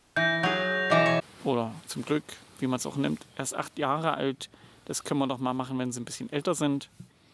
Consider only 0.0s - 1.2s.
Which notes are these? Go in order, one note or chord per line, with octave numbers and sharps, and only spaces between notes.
E3 G6 A#6
F#3 G#4 G6 F7
B2 E3 A#5 D6 A#6
C#5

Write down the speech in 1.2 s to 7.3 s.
oder zum Glück, wie man es auch nimmt, erst acht Jahre alt. Das können wir doch mal machen, wenn sie ein bisschen älter sind,